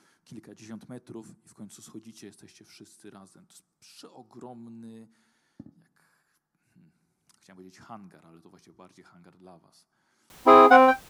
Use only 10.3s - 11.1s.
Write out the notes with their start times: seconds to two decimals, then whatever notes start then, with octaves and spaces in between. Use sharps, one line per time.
10.46 C4 E4 G#4
10.70 C4 F#5
10.88 G5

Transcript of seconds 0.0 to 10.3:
kilkadziesiąt metrów i w końcu schodzicie, jesteście wszyscy razem. To jest przeogromny, jak, chciałem powiedzieć hangar, ale to właściwie bardziej hangar dla was.